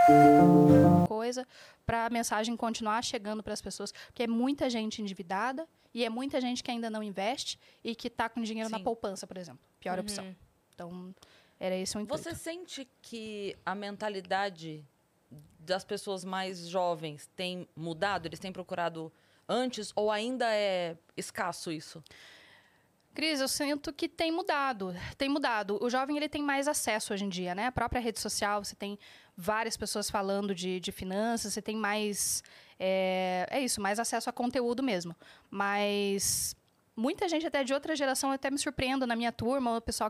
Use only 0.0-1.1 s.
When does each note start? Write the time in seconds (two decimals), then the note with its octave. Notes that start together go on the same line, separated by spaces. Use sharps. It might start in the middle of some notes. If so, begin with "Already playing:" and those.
Already playing: F5
0.08 D3
0.23 D3
0.39 F3
0.54 D3
0.69 G2 C5
0.84 F3